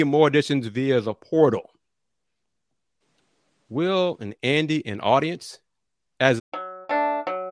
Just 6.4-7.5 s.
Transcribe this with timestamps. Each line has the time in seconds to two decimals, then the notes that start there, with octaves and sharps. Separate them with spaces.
6.53 F#3
6.89 A3 D4
7.27 F#3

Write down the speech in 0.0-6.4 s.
more additions via the portal? Will and Andy and audience, as